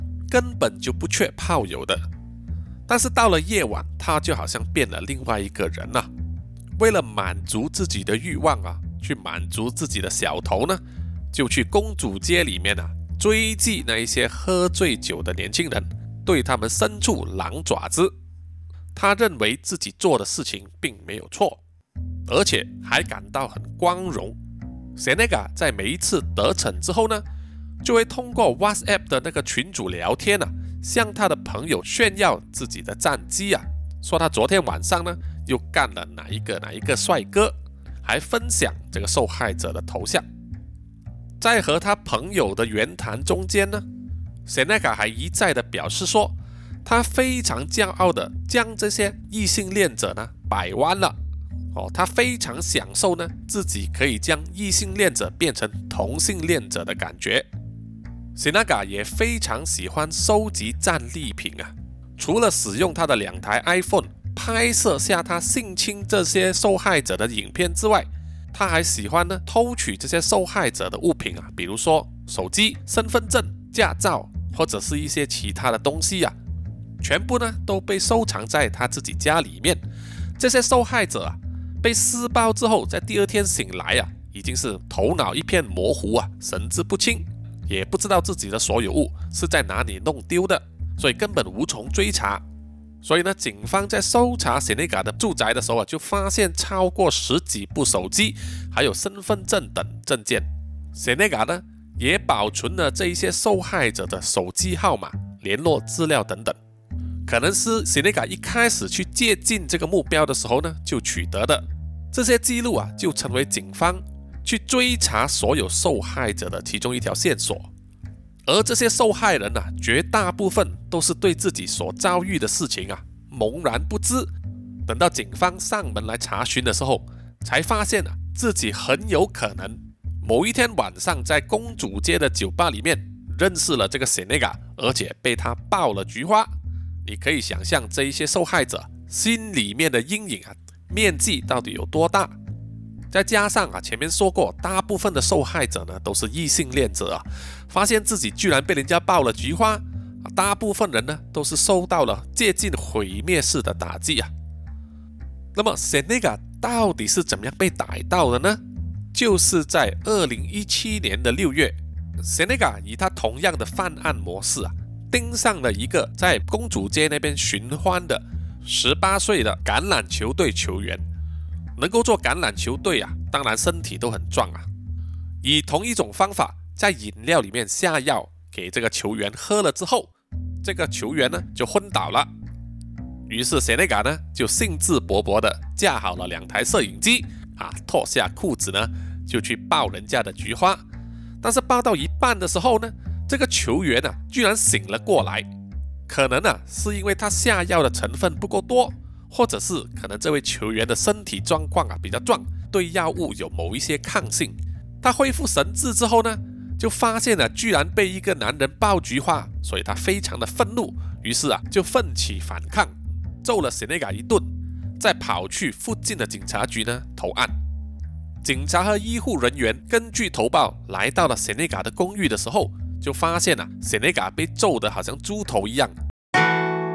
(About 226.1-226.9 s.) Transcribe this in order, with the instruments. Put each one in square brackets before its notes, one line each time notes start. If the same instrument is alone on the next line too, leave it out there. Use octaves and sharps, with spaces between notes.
[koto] E3 A3 F#4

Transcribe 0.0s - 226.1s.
根本就不缺炮友的。但是到了夜晚，他就好像变了另外一个人了。为了满足自己的欲望啊，去满足自己的小头呢，就去公主街里面啊追击那一些喝醉酒的年轻人，对他们伸出狼爪子。他认为自己做的事情并没有错，而且还感到很光荣。Seneca 在每一次得逞之后呢，就会通过 WhatsApp 的那个群主聊天啊，向他的朋友炫耀自己的战绩啊，说他昨天晚上呢又干了哪一个哪一个帅哥，还分享这个受害者的头像。在和他朋友的言谈中间呢，Seneca 还一再的表示说，他非常骄傲的将这些异性恋者呢摆弯了。哦，他非常享受呢，自己可以将异性恋者变成同性恋者的感觉。Sinaga 也非常喜欢收集战利品啊，除了使用他的两台 iPhone 拍摄下他性侵这些受害者的影片之外，他还喜欢呢偷取这些受害者的物品啊，比如说手机、身份证、驾照或者是一些其他的东西啊，全部呢都被收藏在他自己家里面。这些受害者啊。被施暴之后，在第二天醒来啊，已经是头脑一片模糊啊，神志不清，也不知道自己的所有物是在哪里弄丢的，所以根本无从追查。所以呢，警方在搜查塞内嘎的住宅的时候啊，就发现超过十几部手机，还有身份证等证件。塞内嘎呢，也保存了这一些受害者的手机号码、联络资料等等。可能是塞内嘎一开始去接近这个目标的时候呢，就取得的这些记录啊，就成为警方去追查所有受害者的其中一条线索。而这些受害人呢，绝大部分都是对自己所遭遇的事情啊茫然不知。等到警方上门来查询的时候，才发现啊自己很有可能某一天晚上在公主街的酒吧里面 认识了这个 Senega，而且被他爆了菊花。你可以想象这一些受害者心里面的阴影啊面积到底有多大。再加上啊，前面说过，大部分的受害者呢都是异性恋者啊，发现自己居然被人家爆了菊花啊，大部分人呢都是受到了接近毁灭式的打击啊。那么 Senega 到底是怎么样被逮到的呢？就是在二零一七年的六月，Senega 以他同样的犯案模式啊，盯上了一个在公主街那边寻欢的十八岁的橄榄球队球员。能够做橄榄球队啊，当然身体都很壮啊。以同一种方法，在饮料里面下药给这个球员喝了之后，这个球员呢就昏倒了。于是谢内嘎呢就兴致勃勃地架好了两台摄影机啊，脱下裤子呢就去抱人家的菊花。但是抱到一半的时候呢，这个球员呢居然醒了过来，可能呢是因为他下药的成分不够多。或者是可能这位球员的身体状况啊比较壮，对药物有某一些抗性。他恢复神智之后呢，就发现了居然被一个男人爆菊花，所以他非常的愤怒，于是啊就奋起反抗，揍了塞内嘎一顿，再跑去附近的警察局呢投案。警察和医护人员根据投报来到了塞内嘎的公寓的时候，就发现啊塞内嘎被揍得好像猪头一样，